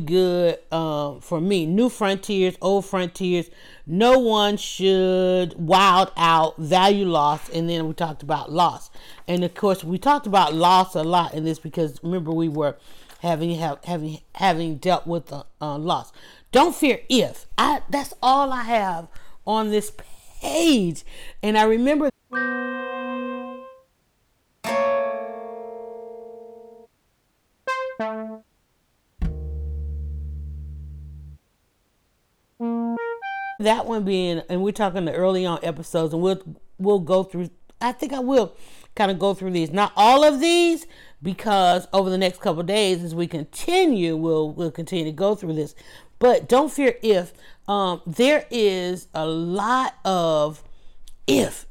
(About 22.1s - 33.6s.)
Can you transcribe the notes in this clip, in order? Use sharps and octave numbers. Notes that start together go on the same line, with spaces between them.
B3 C5 D6 G6 A#6
A3 A#3 C#5
C5
A3
D2 D#3
A#3
A#4
G5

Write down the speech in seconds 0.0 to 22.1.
good uh, for me. New frontiers, old frontiers. No one should wild out, value loss, and then we talked about loss. And of course, we talked about loss a lot in this because remember we were having have, having having dealt with the uh, loss. Don't fear if. I that's all I have on this page. And I remember